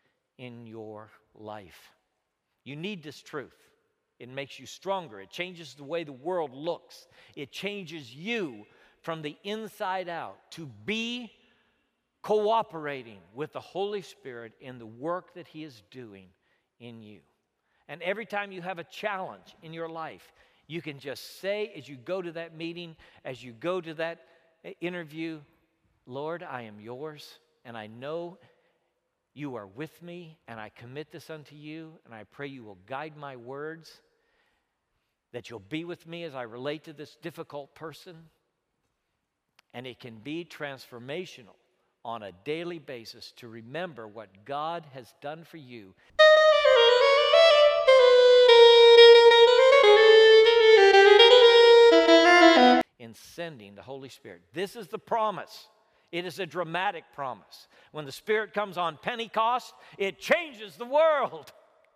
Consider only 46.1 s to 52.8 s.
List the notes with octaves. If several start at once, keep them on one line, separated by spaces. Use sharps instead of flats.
D#5
D#5
D5
C5
A#4
B4
C#5
D5
E5
D5
C5
B4
A#4
A#4
A#4
A#4
B4
C5
C#5
G#4
A4
A#4
A4
G4
G4
G#4
A#4
B4
A#4
E4
E4
F4
E4
B3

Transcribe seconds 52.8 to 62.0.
in sending the Holy Spirit. This is the promise. It is a dramatic promise. When the Spirit comes on Pentecost, it changes the world.